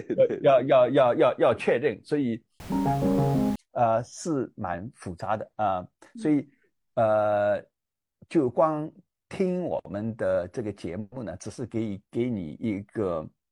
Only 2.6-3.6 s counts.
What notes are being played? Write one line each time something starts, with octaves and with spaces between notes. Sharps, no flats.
G3 C#4 A#5
C#3 F5 G#5
G3 C#4 A#4 C#5
C#3
G#3 C4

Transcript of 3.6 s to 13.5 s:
呃是蛮复杂的啊、呃，所以呃就光听我们的这个节目呢，只是给给你一个